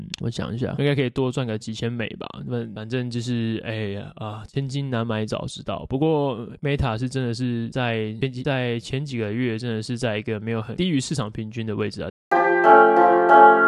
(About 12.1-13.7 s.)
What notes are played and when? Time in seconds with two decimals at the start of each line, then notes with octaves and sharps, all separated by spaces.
12.31 F3 G4
12.64 A3 C#4
12.96 F3
13.29 A3 C#4